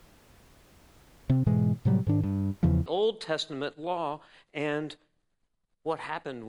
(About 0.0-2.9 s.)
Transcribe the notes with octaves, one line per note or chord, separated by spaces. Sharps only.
C3 C4
G#2 B2 E3 G#3
A2 C3 F#3 G3
G#2 D#3 D4
G2
E2 C#3 E3 F3